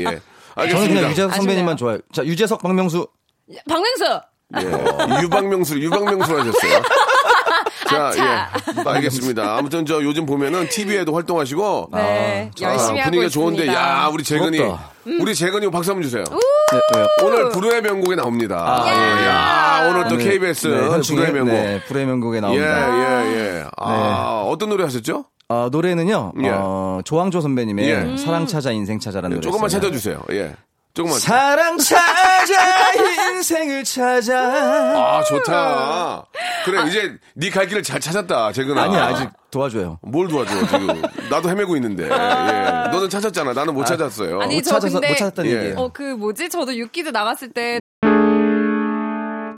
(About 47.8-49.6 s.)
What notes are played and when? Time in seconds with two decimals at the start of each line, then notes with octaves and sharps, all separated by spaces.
48.03 A3 D4 G#4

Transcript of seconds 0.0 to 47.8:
저는 알겠습니다. 그냥 유재석 선배님만. 좋아해요. 자, 유재석, 박명수. 박명수 예. 유방명수, 유방명수 하셨어요. 자. 예. 알겠습니다. 아무튼 저 요즘 보면은 TV에도 활동하시고. 네 자, 열심히 하고 분위기가 있습니다. 좋은데, 야, 우리 재근이. 부럽다. 우리 재근이 박수 한번 주세요. 네, 왜요? 오늘 불후의 명곡에 나옵니다. 아, 예. 야, 오늘 또 네, KBS 네, 불후의 현충의 명곡. 네, 불의 명곡에 예, 나옵니다. 예, 예. 아, 어떤 노래 하셨죠? 어, 노래는요, 예. 어, 조항조 선배님의 예. 사랑 찾아 인생 찾아라는 노래. 조금만 찾아주세요. 예. 조금만. 사랑 찾아 인생을 찾아. 아, 좋다. 그래, 이제 네갈 길을 잘 찾았다, 재근아. 아니 아직 도와줘요. 뭘 도와줘, 지금. 나도 헤매고 있는데. 예. 너는 찾았잖아. 나는 못 찾았어요. 아니, 못저 찾아서 근데- 못 찾았다는 예. 얘기예요. 어, 그 뭐지? 저도 유키즈 나갔을 때